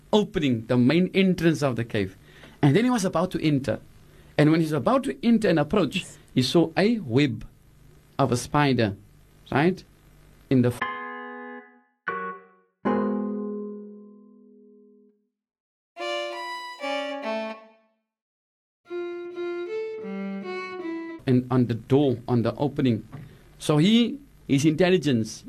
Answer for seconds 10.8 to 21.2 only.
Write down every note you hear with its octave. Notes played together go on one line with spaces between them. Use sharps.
B3 G#4 C6
F#3 G4 A#4 C#6 F#6
G#3 B3 F#4 G#4 A#4 C5
F4 D5
B5
C#4 D5
A3
F4
F4
A4
G3
F#4
E4